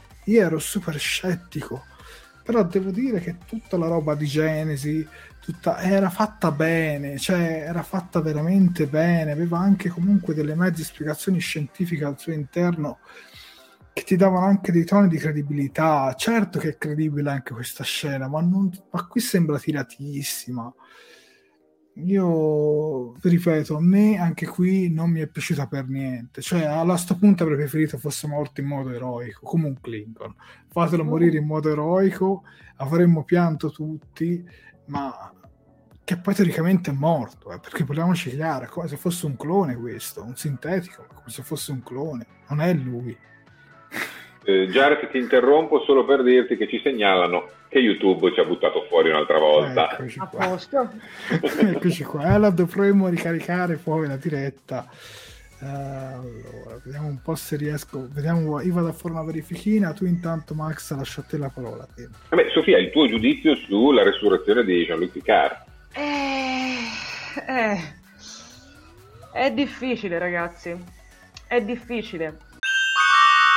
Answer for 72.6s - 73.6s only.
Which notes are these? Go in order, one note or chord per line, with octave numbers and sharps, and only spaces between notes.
G6 E7 F7 G7
C#6 D#6 F#6 G6 C#7
D6 E6 A#6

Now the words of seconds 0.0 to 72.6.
io ero super scettico. Però devo dire che tutta la roba di Genesi tutta, era fatta bene, cioè era fatta veramente bene, aveva anche comunque delle mezze spiegazioni scientifiche al suo interno che ti davano anche dei toni di credibilità. Certo che è credibile anche questa scena, ma, non, ma qui sembra tiratissima. Io ripeto, a me anche qui non mi è piaciuta per niente. Cioè, a sto punto avrei preferito fosse morto in modo eroico, come un Klingon. Fatelo mm. morire in modo eroico, avremmo pianto tutti, ma che poi teoricamente è morto, eh, perché parliamoci chiaro, come se fosse un clone questo, un sintetico, come se fosse un clone, non è lui. Eh, Jared ti interrompo solo per dirti che ci segnalano che YouTube ci ha buttato fuori un'altra volta. Eccoci qua. Eccoci qua. Allora dovremmo ricaricare poi la diretta. Uh, allora, vediamo un po' se riesco. Vediamo, io vado a fare una verifichina. Tu intanto, Max, lascia a te la parola. Vabbè, Sofia, il tuo giudizio sulla resurrezione di Jean-Luc Picard? Eh, eh, è difficile, ragazzi. È difficile